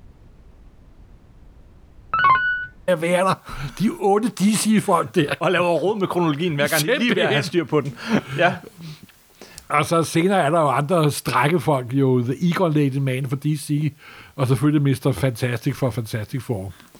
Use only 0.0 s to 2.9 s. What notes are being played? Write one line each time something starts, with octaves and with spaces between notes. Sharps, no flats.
E6
F#6
C#6
C6
F#6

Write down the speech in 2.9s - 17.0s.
at være der. De otte DC-folk der. Og laver råd med kronologien, hver gang de lige ved at have styr på den. Ja. Og så senere er der jo andre strækkefolk, jo The Eagle Lady Man for DC, og selvfølgelig Mr. Fantastic for Fantastic Four.